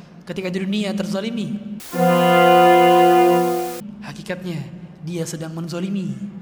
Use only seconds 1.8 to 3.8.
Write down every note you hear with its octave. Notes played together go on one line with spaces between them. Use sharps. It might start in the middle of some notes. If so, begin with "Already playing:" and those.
F3 B3 F4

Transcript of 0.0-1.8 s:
Ketika di dunia terzalimi,